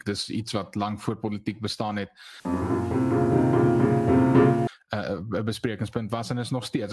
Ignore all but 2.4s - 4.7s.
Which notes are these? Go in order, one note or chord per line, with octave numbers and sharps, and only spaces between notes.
F2
F#2
A2
F#2 A#2
A2 C3
A#2 C#3
C3 D#3
A#2 C#3
A#2 C#3
A2 C3
A#2 C#3